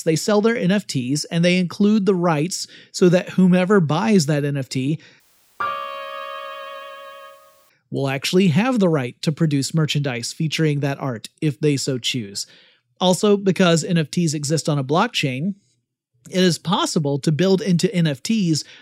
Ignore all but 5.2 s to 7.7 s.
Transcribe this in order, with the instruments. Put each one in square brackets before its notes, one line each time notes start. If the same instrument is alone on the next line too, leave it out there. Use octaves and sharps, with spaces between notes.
[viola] C#5 D#5 [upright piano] D6 F6 G#6